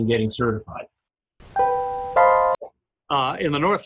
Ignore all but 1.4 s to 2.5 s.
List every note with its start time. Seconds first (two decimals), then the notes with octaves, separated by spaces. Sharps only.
1.56 B4 G5
2.16 C5 D#5 F5 A5 B5 C6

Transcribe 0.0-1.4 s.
and getting certified.